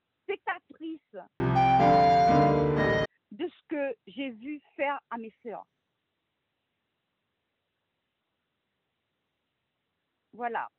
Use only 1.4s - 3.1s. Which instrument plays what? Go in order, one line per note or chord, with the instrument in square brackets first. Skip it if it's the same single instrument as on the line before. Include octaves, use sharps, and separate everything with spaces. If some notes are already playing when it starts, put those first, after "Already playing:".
Already playing: [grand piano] C2 C3 F3
[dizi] G5
[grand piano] F2 D3 G3 D4 [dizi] F5
[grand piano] D2 D3 G3 A#3 D#4
[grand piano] A1 A2 G3 [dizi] D#5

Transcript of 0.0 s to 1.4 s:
spectatrice